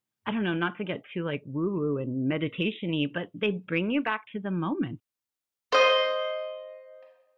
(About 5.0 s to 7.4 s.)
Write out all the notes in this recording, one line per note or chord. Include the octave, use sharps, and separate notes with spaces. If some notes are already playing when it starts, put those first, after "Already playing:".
C5 D#5